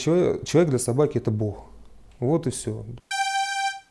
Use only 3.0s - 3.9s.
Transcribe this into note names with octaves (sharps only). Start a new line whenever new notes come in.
G5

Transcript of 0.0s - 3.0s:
человека, человек для собаки это Бог. Вот и все.